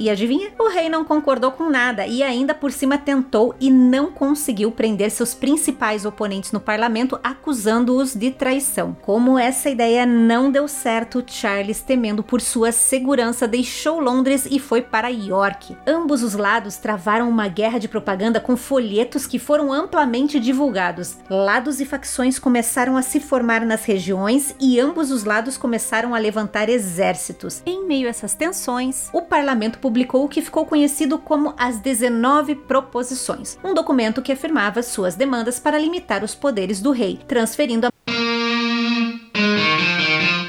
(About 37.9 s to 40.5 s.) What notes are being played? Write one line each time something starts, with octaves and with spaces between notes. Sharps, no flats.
A#3
G#3
D#3
F3
D#3
F3